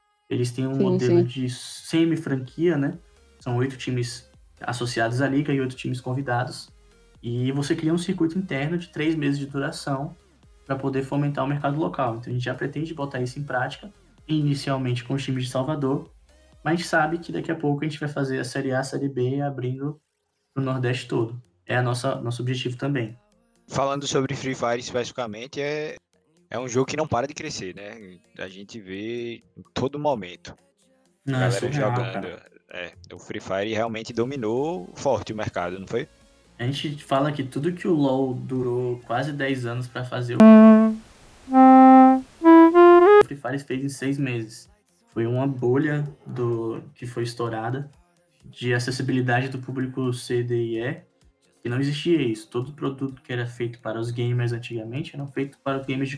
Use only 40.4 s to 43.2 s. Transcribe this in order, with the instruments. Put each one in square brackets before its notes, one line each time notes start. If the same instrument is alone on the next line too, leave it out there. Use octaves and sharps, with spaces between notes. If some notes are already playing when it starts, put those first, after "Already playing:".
Already playing: [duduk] A3
C4
E4
F4
F4
G#4